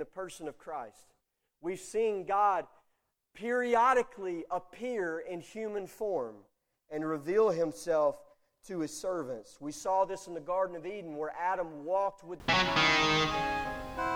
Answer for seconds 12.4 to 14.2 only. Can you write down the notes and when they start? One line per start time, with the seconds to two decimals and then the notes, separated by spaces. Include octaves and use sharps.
12.49 E3
12.54 F#3
12.65 C#4 E4
12.76 D#3
12.98 G#3
13.31 C#4 G#4 D#5 G#5
13.64 C4
13.97 E4 C5 F#5